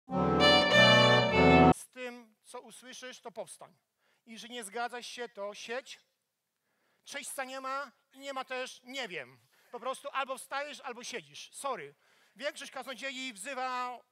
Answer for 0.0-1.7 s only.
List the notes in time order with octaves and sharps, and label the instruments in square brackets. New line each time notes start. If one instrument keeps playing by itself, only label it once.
[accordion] E2 D3 F#3 C4
[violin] D5
[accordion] B2 F#3 A3 [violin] D5
[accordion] E2 C3 F#3 [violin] A4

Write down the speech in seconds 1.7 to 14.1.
z tym, co usłyszysz, to powstań. Jeżeli nie zgadzasz się, to sieć. Cześćca nie ma i nie ma też nie wiem. Po prostu albo wstajesz, albo siedzisz. Sorry. Większość kaznodziei wzywa